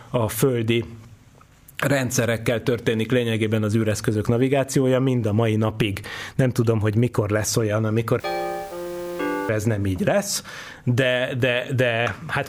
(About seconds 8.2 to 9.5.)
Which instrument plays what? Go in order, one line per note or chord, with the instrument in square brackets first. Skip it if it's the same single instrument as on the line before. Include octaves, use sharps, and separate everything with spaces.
[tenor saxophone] F3 [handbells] G#4 D5 G5
[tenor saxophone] F3
[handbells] D4 G4 B4